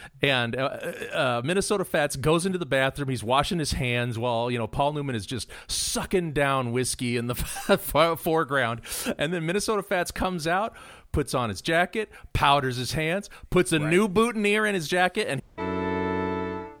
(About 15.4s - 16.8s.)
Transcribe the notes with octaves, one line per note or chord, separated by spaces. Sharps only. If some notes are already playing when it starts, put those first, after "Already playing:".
F#2 D4 E4 A4